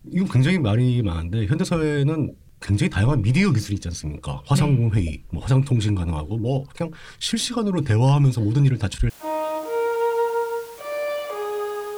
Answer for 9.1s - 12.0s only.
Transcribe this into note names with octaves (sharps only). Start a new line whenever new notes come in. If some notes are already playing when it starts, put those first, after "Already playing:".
D#4
A#4
D5
G#4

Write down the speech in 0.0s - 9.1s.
이거 굉장히 말이 많은데 현대 사회는 굉장히 다양한 미디어 기술이 있지 않습니까? 화상 회의, 뭐 화상 통신 가능하고 뭐 그냥 실시간으로 대화하면서 모든 일을 다 처리할